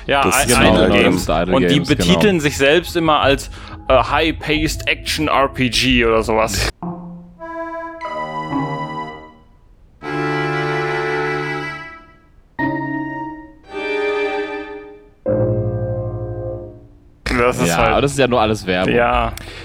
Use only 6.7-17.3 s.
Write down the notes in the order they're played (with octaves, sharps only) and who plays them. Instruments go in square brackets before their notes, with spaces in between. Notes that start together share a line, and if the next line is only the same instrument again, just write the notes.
[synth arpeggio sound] F3
[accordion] E4
[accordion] D#2 B5 [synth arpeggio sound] D#5 B6
[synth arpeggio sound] D3 C#4
[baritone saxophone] D2 [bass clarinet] D3 [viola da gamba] D4 F4 [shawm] E4
[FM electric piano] C#3 C#4 D#4 E4 A#5 A#6
[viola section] D4 D#4 G4 G#4 G5 A5
[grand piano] A#1 G#2 C5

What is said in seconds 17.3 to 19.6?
Das ist ja, halt, aber das ist ja nur alles Werbung. Ja.